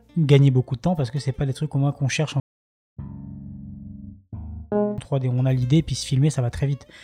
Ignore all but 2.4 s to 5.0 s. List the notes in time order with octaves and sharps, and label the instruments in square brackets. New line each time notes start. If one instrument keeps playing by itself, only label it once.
[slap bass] F#1 C#2 G2
G#1 D#2 A#3
[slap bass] B2 G3 [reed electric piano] G#3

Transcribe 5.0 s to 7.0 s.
3D. On a l'idée, puis se filmer, ça va très vite.